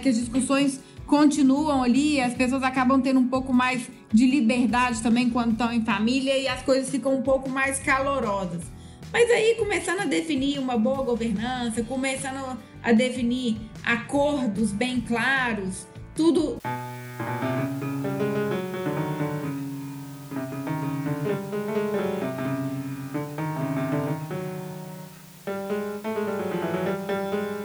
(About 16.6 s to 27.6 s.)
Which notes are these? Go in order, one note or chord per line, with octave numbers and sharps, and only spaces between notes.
B2
A#2
B2
C3
C#3
C#3
G3
G#3
G#3
F#3
F#3
D3
D#3
D3
C#3
C#3
C3
C#3
D#3
C#3
D3
G#3
G3
G#3
A3
G#3
G3
F#3
C3
C3
C#3
D3
D#3
C3
C#3
C3
D3
D#3
F#3
G3
G#3
A3
G#3
G3
F#3
F3
E3
F#3
G3
G3
G#3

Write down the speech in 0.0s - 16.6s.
Que as discussões continuam ali, as pessoas acabam tendo um pouco mais de liberdade também quando estão em família e as coisas ficam um pouco mais calorosas. Mas aí começando a definir uma boa governança, começando a definir acordos bem claros, tudo,